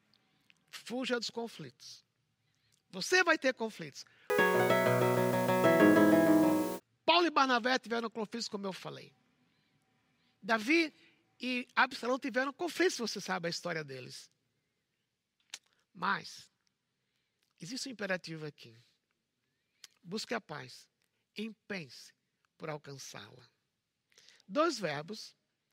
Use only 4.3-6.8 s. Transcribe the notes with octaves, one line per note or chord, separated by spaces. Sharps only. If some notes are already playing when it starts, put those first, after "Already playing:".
Already playing: G#4 B4
F#3 C#5
B2
F#5
F#3 E5
B2
F#3 E5
F#3
F#3
F#3
E3 E5
G#2 C#5
G#2 E4
E3
G#2
F#3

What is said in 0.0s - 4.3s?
Fuja dos conflitos. Você vai ter conflitos.